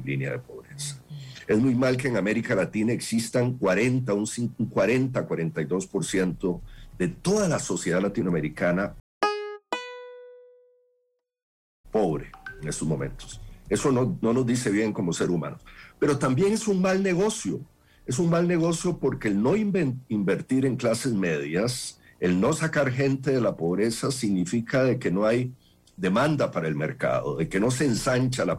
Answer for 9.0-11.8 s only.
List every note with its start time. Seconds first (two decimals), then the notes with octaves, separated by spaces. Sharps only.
9.23 G#4
9.73 B4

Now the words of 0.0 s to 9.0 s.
línea de pobreza. Es muy mal que en América Latina existan 40, un 40, 42% de toda la sociedad latinoamericana